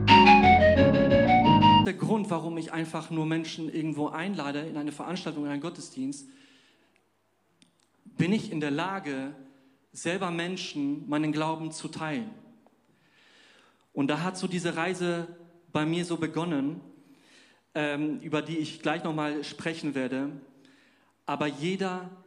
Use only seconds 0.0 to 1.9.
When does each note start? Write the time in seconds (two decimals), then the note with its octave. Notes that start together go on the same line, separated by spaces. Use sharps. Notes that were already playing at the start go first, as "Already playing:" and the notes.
Already playing: G#1
0.08 G#2 F#3 C#4 A#5
0.26 G#5
0.42 F1 F#5
0.60 D#5
0.76 F2 C#3 G#3 C#4 C#5
0.93 C#5
1.10 A#1 C#5
1.27 F#5
1.44 G#2 D#3 A#5
1.61 A#5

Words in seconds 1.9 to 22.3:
der Grund, warum ich einfach nur Menschen irgendwo einlade in eine Veranstaltung, in einen Gottesdienst? Bin ich in der Lage, selber Menschen meinen Glauben zu teilen? Und da hat so diese Reise bei mir so begonnen, ähm, über die ich gleich nochmal sprechen werde. Aber jeder